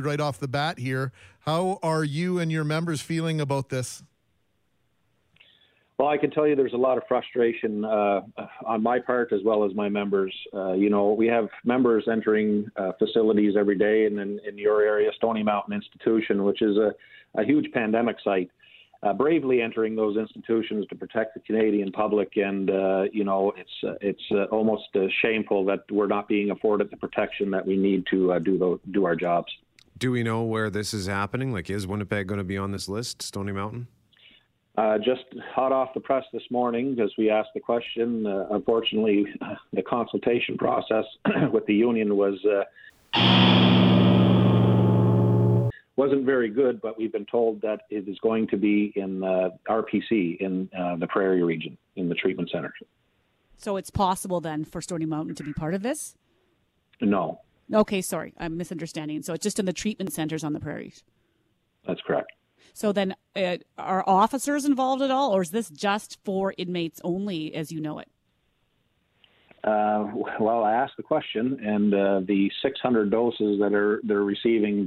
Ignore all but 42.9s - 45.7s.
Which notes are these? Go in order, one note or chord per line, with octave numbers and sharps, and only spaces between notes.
A#2 F#3 B3 E4 G#5 A#5